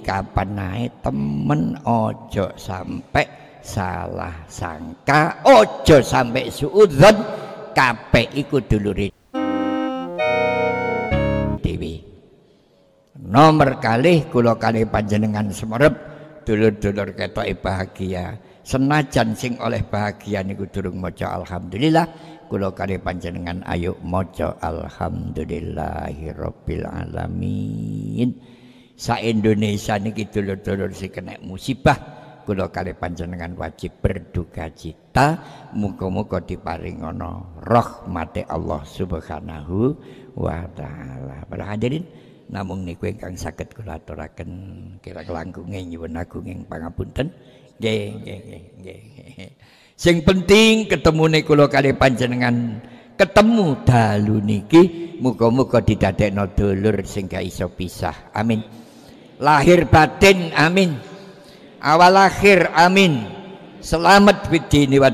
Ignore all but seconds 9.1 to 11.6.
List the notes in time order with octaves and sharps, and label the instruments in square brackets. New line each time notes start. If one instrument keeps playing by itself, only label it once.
[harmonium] G2 [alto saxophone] C4 [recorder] D#4
[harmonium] F3
[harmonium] F#2 B2 A#4 [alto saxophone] D#5 [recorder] F#5
[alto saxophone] A3
[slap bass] C#2 G#2 [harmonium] G#3 D#4 [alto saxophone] C#5